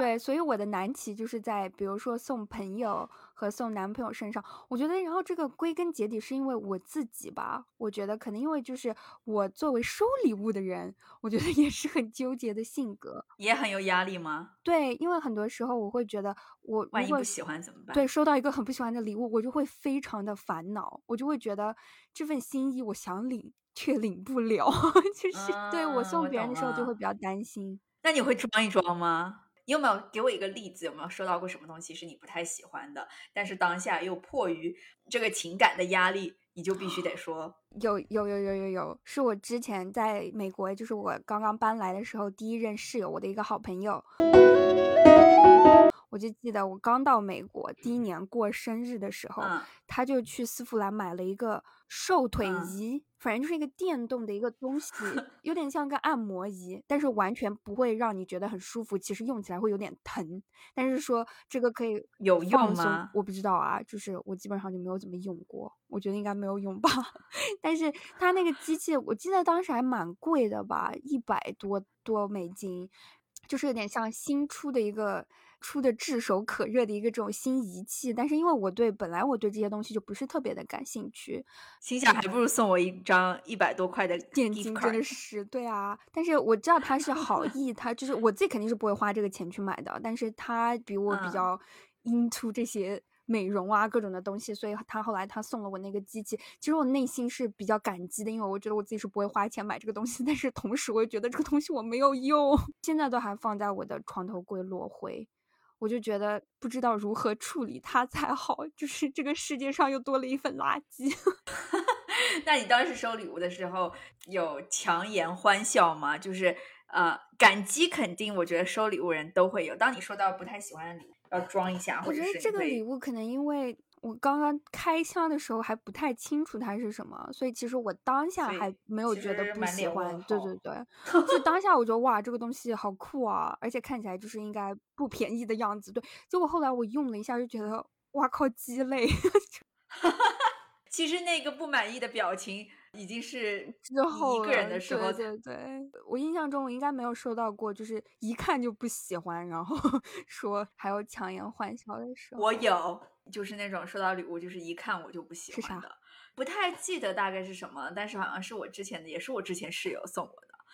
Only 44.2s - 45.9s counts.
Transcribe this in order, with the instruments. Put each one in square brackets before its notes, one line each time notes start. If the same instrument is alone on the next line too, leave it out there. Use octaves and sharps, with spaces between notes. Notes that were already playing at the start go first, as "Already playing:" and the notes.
Already playing: [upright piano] E4
[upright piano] F#4 [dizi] B4
[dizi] C#5
C#5
E5
[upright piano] D#4
[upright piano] E4 [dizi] F#5
[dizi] G#5
[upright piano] F#4
[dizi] A5
[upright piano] D#4
E4